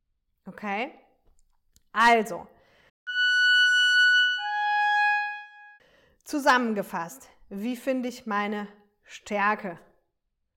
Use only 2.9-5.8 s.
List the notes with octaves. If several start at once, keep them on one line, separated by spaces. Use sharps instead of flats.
F#6
G#5